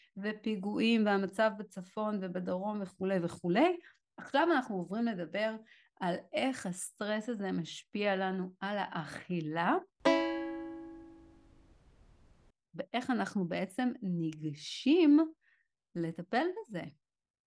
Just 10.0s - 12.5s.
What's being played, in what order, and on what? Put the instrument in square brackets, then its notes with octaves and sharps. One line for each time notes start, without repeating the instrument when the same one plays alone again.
[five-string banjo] C#4 E4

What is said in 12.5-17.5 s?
ואיך אנחנו בעצם ניגשים לטפל בזה.